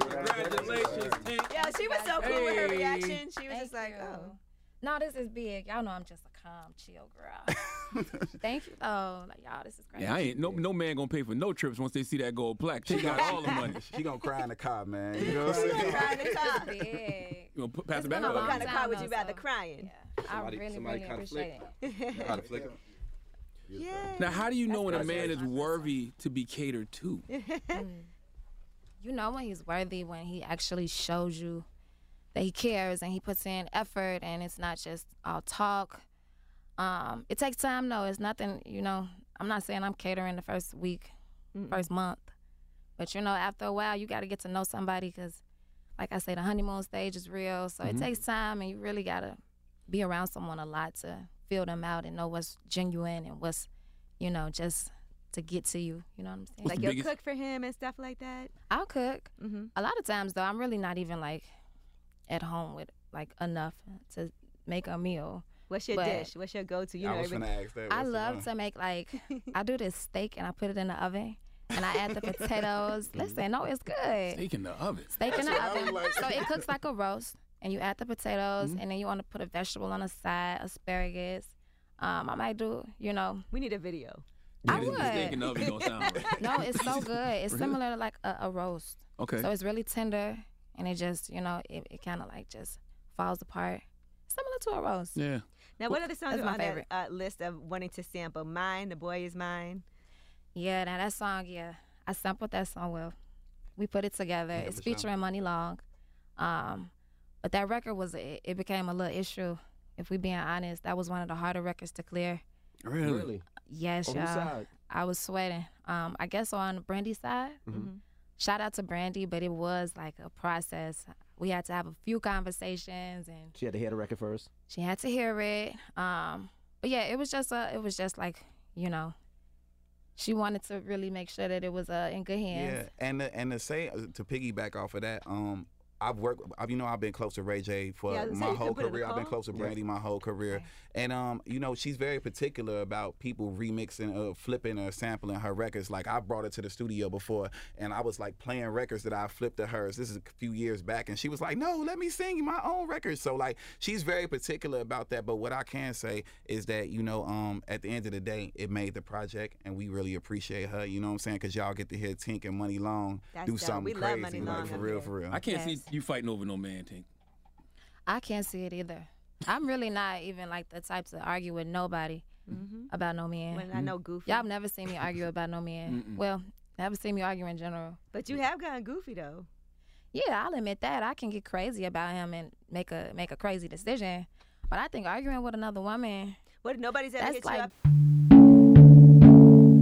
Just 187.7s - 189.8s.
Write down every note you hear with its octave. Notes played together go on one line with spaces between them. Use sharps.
D3
A3 C#4
D3
A3 C#4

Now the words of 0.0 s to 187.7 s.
Congratulations, Tink. Yeah, she was so cool with her reaction. She was Thank just like, you. oh. No, this is big. Y'all know I'm just a calm, chill girl. Thank you, though. Like, y'all, this is great. Yeah, I ain't no no man gonna pay for no trips once they see that gold plaque. She got all the money. She gonna cry in the car, man. You know what I'm saying? Cry in the car. big. You gonna put, pass It's it back? What kind of car would you rather so- crying? Yeah, I Somebody- really, somebody really kinda appreciate it. How to flick it? Yeah. Now, how do you know when a man is worthy to be catered to? You know when he's worthy when he actually shows you that he cares and he puts in effort and it's not just all talk. Um, it takes time though. It's nothing, you know. I'm not saying I'm catering the first week, first month, but you know, after a while, you got to get to know somebody because, like I say, the honeymoon stage is real. So it takes time, and you really got to be around someone a lot to feel them out and know what's genuine and what's, you know, just to get to you. You know what I'm saying? Like you'll biggest- cook for him and stuff like that. I'll cook. Mm-hmm. A lot of times though, I'm really not even like at home with like enough to make a meal. What's your But dish? What's your go-to? You know, I was every- gonna ask that. I What's the love to make like I do this steak and I put it in the oven and I add the potatoes. Listen, no, it's good. Steak in the oven. Steak in the oven. like- so it cooks like a roast, and you add the potatoes, Mm-hmm. and then you want to put a vegetable on the side, asparagus. Um, I might do, you know, we need a video. I Yeah, would. the Steak in the oven don't sound right. no, it's so good. It's similar to like a, a roast. Okay. So it's really tender, and it just, you know, it, it kind of like just falls apart, similar to a roast. Yeah. Now, what other songs That's are my on favorite. that uh, list of wanting to sample? Mine, The Boy Is Mine. Yeah, now that song, yeah, I sampled that song well. We put it together. it's featuring Muni Long, um, but that record was it, it became a little issue. If we being honest, that was one of the harder records to clear. Really? Really? Yes, On y'all. side? I was sweating. Um, I guess on Brandy's side. Mm-hmm. Shout out to Brandy, but it was like a process. We had to have a few conversations, and She had to hear the record first. she had to hear it. Um, but yeah, it was just a, it was just like you know, she wanted to really make sure that it was uh, in good hands. Yeah, and to, and to say to piggyback off of that, um, I've worked. I've, you know, I've been close to Ray J for Yeah, I was gonna say, my whole can put it in the career. I've been close to Brandy my whole career, and um, you know, she's very particular about people remixing, or flipping, or sampling her records. Like I brought her to the studio before, and I was like playing records that I flipped to hers. This is a few years back, and she was like, "No, let me sing my own records." So like, she's very particular about that. But what I can say is that you know, um, at the end of the day, it made the project, and we really appreciate her. You know what I'm saying? Because y'all get to hear Tink and Muni Long That's do something We love crazy, Money like Long for real, here. for real. I can't Yes. see you fighting over no man, Tink. I can't see it either. I'm really not even like the type to argue with nobody about no man. When I know Goofy. Y'all have never seen me argue about no man. Well, never seen me argue in general. But you have gotten goofy though. yeah, I'll admit that I can get crazy about him and make a make a crazy decision. But I think arguing with another woman, what nobody's ever that's hit you like up